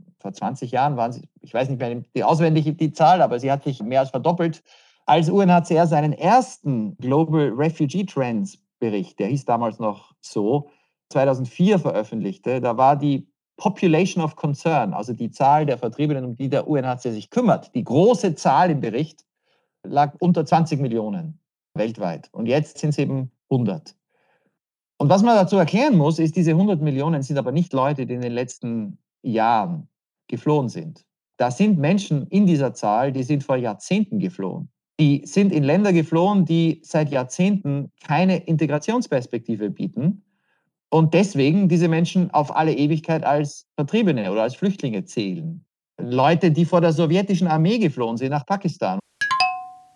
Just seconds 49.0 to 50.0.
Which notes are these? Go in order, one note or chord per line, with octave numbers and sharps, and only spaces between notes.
G#6
C6
F#5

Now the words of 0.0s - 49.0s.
vor 20 Jahren waren sie, ich weiß nicht mehr die auswendige die Zahl, aber sie hat sich mehr als verdoppelt, als UNHCR seinen ersten Global Refugee Trends Bericht, der hieß damals noch so, 2004 veröffentlichte, da war die Population of Concern, also die Zahl der Vertriebenen, um die der UNHCR sich kümmert, die große Zahl im Bericht, lag unter 20 Millionen weltweit. Und jetzt sind es eben 100. Und was man dazu erklären muss, ist, diese 100 Millionen sind aber nicht Leute, die in den letzten Jahren geflohen sind. Da sind Menschen in dieser Zahl, die sind vor Jahrzehnten geflohen. Die sind in Länder geflohen, die seit Jahrzehnten keine Integrationsperspektive bieten und deswegen diese Menschen auf alle Ewigkeit als Vertriebene oder als Flüchtlinge zählen. Leute, die vor der sowjetischen Armee geflohen sind nach Pakistan